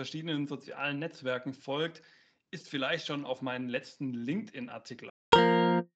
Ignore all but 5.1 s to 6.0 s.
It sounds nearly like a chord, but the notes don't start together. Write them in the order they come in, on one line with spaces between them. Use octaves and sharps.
A#4 F3 A#3